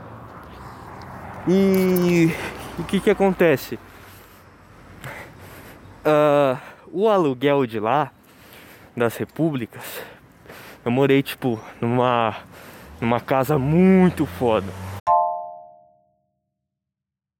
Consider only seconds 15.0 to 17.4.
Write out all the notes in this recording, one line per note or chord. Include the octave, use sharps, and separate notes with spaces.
D#5 F5 A5 C6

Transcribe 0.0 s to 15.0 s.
E o que que acontece? Uh, o aluguel de lá das repúblicas, eu morei tipo numa numa casa muito foda,